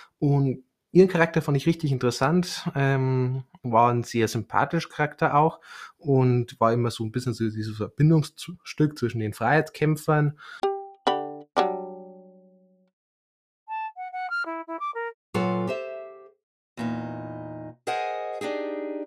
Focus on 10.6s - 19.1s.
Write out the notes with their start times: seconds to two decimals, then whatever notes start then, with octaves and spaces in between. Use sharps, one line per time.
10.63 G4
11.07 D3 G4 B5
11.57 F#3 G3 D4
13.68 A5
13.96 F#5
14.12 F#5
14.29 F6
14.45 E4
14.67 E4
14.79 D6
14.94 A#4
15.34 A#2 F#3 F4 A4 B4 F#5
15.67 G4 C5 E5
16.77 E2 A#2 D#4
17.87 G#4 A#4 C5 D#5 F#5 G#5
18.41 D4 D#4 G4 G#4